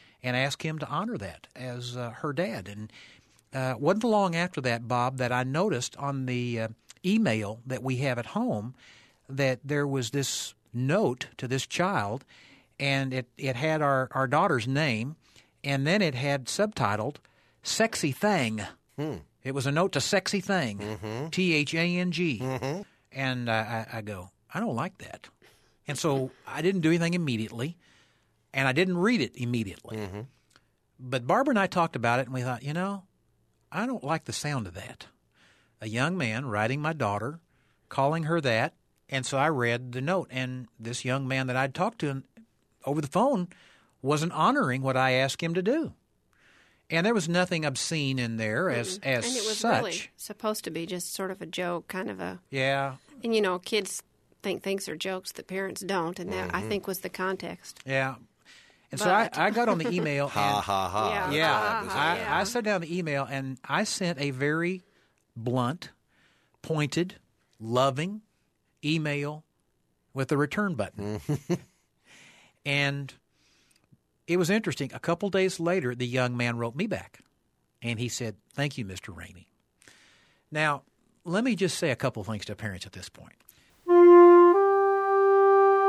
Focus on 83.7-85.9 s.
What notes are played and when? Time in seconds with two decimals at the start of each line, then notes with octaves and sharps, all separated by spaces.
83.89 F4
84.53 G4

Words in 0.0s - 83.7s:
and asked him to honor that as uh, her dad. And uh, wasn't long after that, Bob, that I noticed on the uh, email that we have at home that there was this note to this child, and it, it had our, our daughter's name, and then it had subtitled Sexy Thing. It was a note to Sexy Thing, T H A N G. And I, I, I go, I don't like that. And so I didn't do anything immediately, and I didn't read it immediately. Mm-hmm. But Barbara and I talked about it, and we thought, you know, I don't like the sound of that. A young man writing my daughter, calling her that, and so I read the note. And this young man that I'd talked to over the phone wasn't honoring what I asked him to do. And there was nothing obscene in there as as and it was such. really supposed to be just sort of a joke, kind of a. Yeah, And you know, kids think things are jokes that parents don't, and that I think was the context. yeah. And so I, I got on the email. Ha and, ha ha. Yeah. Yeah, Ah, I, yeah. I sat down the email and I sent a very blunt, pointed, loving email with a return button. and it was interesting. A couple days later, the young man wrote me back and he said, Thank you, Mr. Rainey. Now, let me just say a couple things to parents at this point.